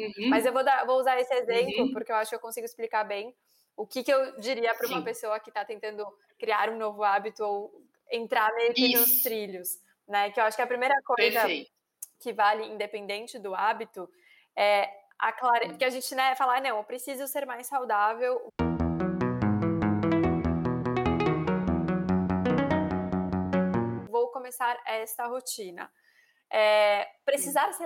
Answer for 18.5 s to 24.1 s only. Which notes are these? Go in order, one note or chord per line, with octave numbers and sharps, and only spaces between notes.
E2 A#4
E2
F#3
B2
G#2
E3
G#2
E3
E4
E2 F#4
E2
B2
B2
F#4
E2 G#4
G#4
D#3 F#4
F#3 A#4
E2
F#3
F#2
F#2
D#3 B3
C#4
F#2 D#4
F#2
F#2
F#2
F#3 C#4
A#2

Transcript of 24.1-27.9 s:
vou começar esta rotina. É, precisar Sim.